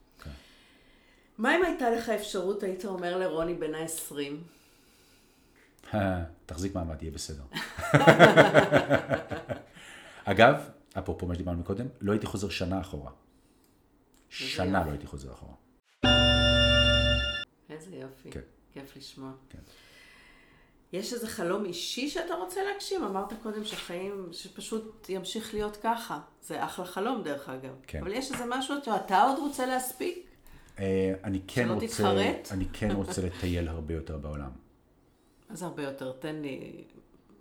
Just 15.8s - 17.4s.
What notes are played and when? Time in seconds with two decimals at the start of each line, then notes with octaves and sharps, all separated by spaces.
16.04 C2 A2 B3 D5 F6 A6